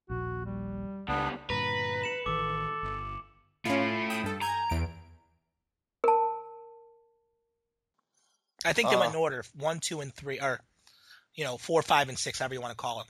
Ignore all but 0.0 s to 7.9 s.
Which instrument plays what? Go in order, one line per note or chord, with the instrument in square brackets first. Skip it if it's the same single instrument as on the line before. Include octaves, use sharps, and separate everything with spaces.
[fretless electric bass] D#1 A#1 [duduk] F#4
[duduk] G3
[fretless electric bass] C#2 [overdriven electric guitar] B2 G3 [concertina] B3 D4
[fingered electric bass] G2 A#2 D3 [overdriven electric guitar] B4 [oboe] A#5
[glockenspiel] C#7 E7 F#7
[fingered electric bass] A1 D#3 E3 [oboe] A4 [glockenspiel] D6
[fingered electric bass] G1
[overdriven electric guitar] A3 E4 [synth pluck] C#4 F4
[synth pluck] G5 B5 D#6
G2 A4
[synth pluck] G#5 G6 G#6 [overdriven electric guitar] A#5
[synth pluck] E2 D7
[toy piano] A#4 A5